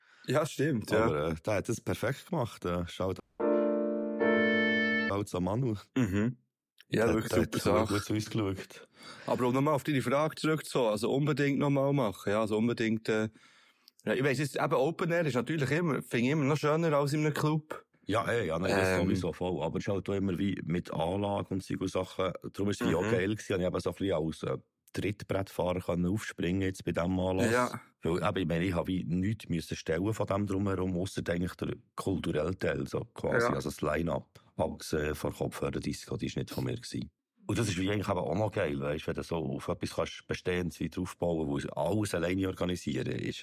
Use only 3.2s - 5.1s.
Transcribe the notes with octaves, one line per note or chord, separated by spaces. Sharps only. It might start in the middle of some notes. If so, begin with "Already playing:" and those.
A3 D4 F4 A#4
A3 D4 F4 A4 A#4